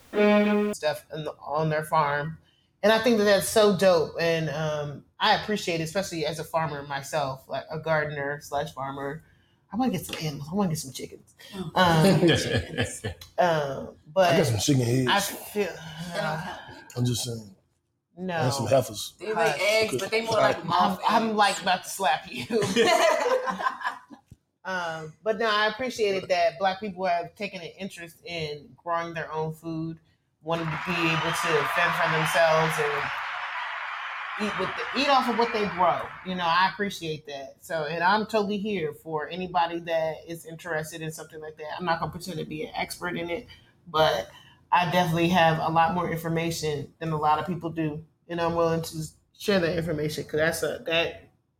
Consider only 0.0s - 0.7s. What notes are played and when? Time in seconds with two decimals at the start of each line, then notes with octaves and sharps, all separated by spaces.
0.17 G#3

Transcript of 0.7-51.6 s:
stuff on, the, on their farm. And I think that that's so dope, and um, I appreciate it, especially as a farmer myself, like a gardener slash farmer. I want to get some animals. I want to get some chickens. Um, um, but I got some chicken heads. I feel I'm just saying. no. And some heifers. They lay eggs, but they more like I'm, I'm like about to slap you. um, but no, I appreciated that Black people have taken an interest in growing their own food, wanting to be able to fend for themselves and eat with the, eat off of what they grow. You know, I appreciate that. So, and I'm totally here for anybody that is interested in something like that. I'm not gonna pretend to be an expert in it, but I definitely have a lot more information than a lot of people do, and I'm willing to share that information because that's a that